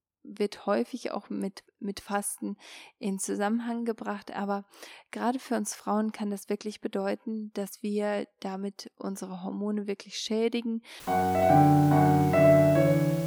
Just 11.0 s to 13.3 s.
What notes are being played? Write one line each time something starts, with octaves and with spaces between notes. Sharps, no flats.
F#2 F#5
E5
F#5
D3 G5
F#2 F#5
D3 E5
E3 C#5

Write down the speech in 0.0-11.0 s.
wird häufig auch mit, mit Fasten in Zusammenhang gebracht. Aber gerade für uns Frauen kann das wirklich bedeuten, dass wir damit unsere Hormone wirklich schädigen,